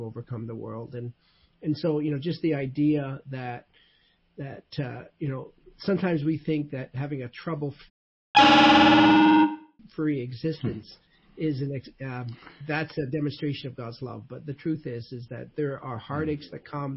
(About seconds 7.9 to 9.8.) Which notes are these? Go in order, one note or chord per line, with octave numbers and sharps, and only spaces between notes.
D4 D#4 G#5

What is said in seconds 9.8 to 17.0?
free existence is an um, that's a demonstration of God's love. But the truth is, is that there are heartaches that come.